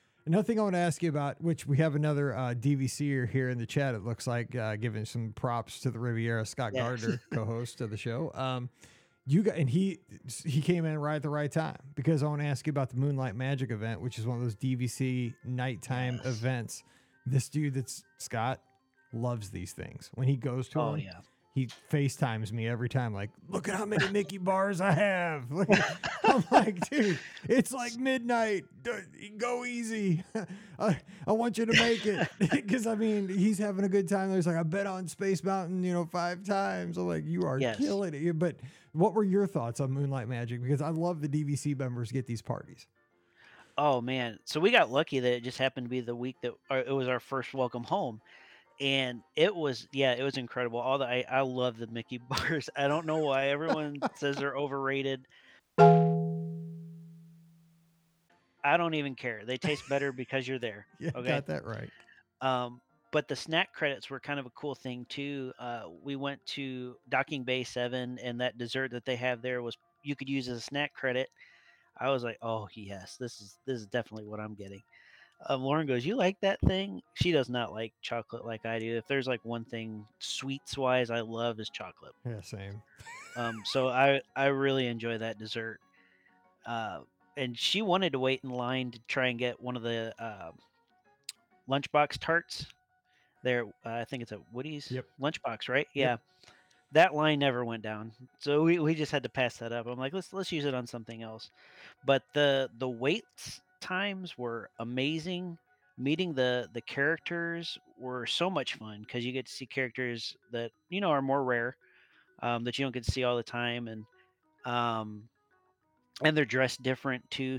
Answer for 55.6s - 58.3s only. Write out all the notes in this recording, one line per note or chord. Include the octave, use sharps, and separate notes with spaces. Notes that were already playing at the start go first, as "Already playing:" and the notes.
E3 G#4 F5 G#5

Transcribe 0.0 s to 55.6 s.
another thing I want to ask you about, which we have another uh, DVCer here in the chat. It looks like uh, giving some props to the Riviera, Scott Yeah. Gardner, co-host of the show. Um, you got and he he came in right at the right time because I want to ask you about the Moonlight Magic event, which is one of those DVC nighttime Yes. events. This dude that's Scott loves these things. When he goes to Oh them, yeah. He FaceTimes me every time, like, look at how many Mickey bars I have. I'm like, dude, it's like midnight. Go easy. I, I want you to make it. Because, I mean, he's having a good time. There's like, I bet on Space Mountain, you know, five times. I'm like, you are Yes. killing it. But what were your thoughts on Moonlight Magic? Because I love the DVC members get these parties. Oh man, so we got lucky that it just happened to be the week that it was our first welcome home, and it was yeah, it was incredible. All the I, I love the Mickey bars. I don't know why everyone says they're overrated.